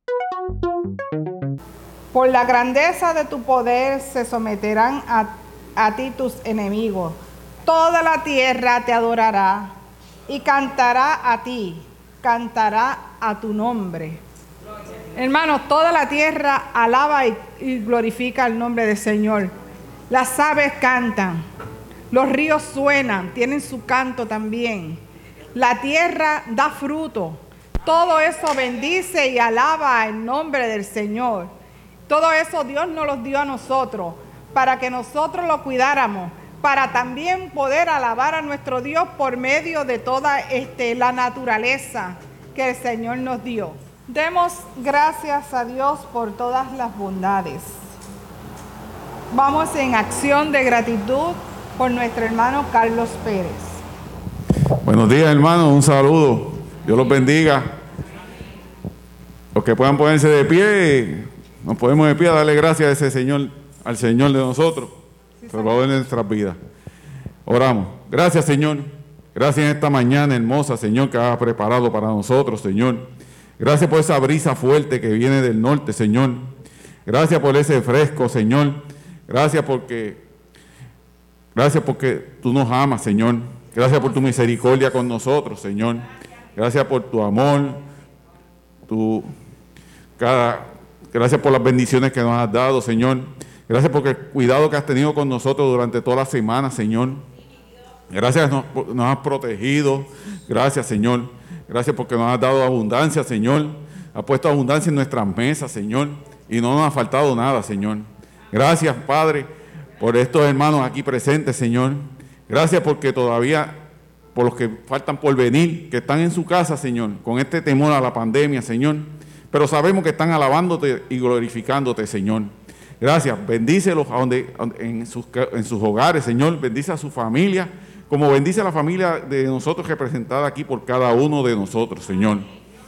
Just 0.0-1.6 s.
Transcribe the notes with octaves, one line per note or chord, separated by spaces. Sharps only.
B4
F#5
F#4
G1
F4
G2
C#5
D#3
F#3
C#3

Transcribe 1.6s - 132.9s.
Por la grandeza de tu poder se someterán a, a ti tus enemigos. Toda la tierra te adorará y cantará a ti, cantará a tu nombre. Hermanos, toda la tierra alaba y glorifica el nombre del Señor. Las aves cantan los ríos suenan, tienen su canto también. La tierra da fruto. Todo eso bendice y alaba el nombre del Señor. Todo eso Dios nos lo dio a nosotros para que nosotros lo cuidáramos, para también poder alabar a nuestro Dios por medio de toda este, la naturaleza que el Señor nos dio. Demos gracias a Dios por todas las bondades. Vamos en acción de gratitud por nuestro hermano Carlos Pérez. Buenos días, hermanos. Un saludo. Dios los bendiga. Los que puedan ponerse de pie, nos podemos de pie a darle gracias a ese Señor, al Señor de nosotros, Salvador de nuestras vidas. Oramos. Gracias, Señor. Gracias en esta mañana hermosa, Señor, que has preparado para nosotros, Señor. Gracias por esa brisa fuerte que viene del norte, Señor. Gracias por ese fresco, Señor. Gracias porque, gracias porque tú nos amas, Señor. Gracias por tu misericordia con nosotros, Señor. Gracias por tu amor, tu cada, gracias por las bendiciones que nos has dado, Señor. Gracias por el cuidado que has tenido con nosotros durante toda la semana, Señor. Gracias nos, has protegido. Gracias, Señor. Gracias porque nos has dado abundancia, Señor. Ha puesto abundancia en nuestras mesas, Señor. Y no nos ha faltado nada, Señor. Gracias, Padre, por estos hermanos aquí presentes, Señor. Gracias porque todavía, por los que faltan por venir, que están en su casa, Señor, con este temor a la pandemia, Señor. Pero sabemos que están alabándote y glorificándote, Señor. Gracias. Bendícelos donde, en, sus, en sus hogares, Señor. Bendice a su familia como bendice a la familia de nosotros representada aquí por cada uno de nosotros, Señor.